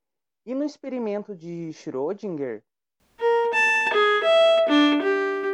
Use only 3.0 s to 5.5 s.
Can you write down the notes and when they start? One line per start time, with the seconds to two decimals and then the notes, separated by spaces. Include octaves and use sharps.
3.20 A#4
3.53 A5
3.93 G#4
4.23 E5
4.68 D4
5.02 G4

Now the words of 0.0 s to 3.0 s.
E no experimento de Schrödinger,